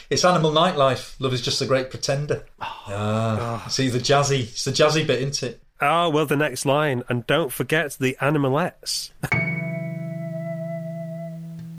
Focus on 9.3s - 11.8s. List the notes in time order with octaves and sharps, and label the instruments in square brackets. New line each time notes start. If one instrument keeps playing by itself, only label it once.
[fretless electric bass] C#3 F#3 [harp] E3 [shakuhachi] E5 [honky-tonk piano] C#7